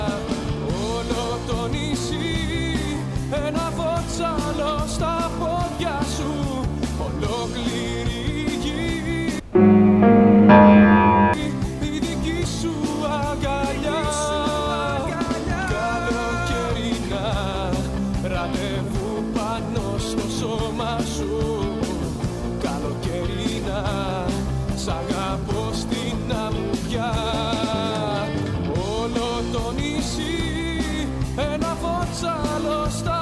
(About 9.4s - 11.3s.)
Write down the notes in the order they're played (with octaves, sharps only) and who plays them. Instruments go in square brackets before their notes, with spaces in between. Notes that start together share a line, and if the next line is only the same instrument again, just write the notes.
[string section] G#2 [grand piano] F#3
[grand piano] A#3
F2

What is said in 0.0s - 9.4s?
Όλο το νησί ένα βότσαλο στα πόδια σου. Ολόκληρη γη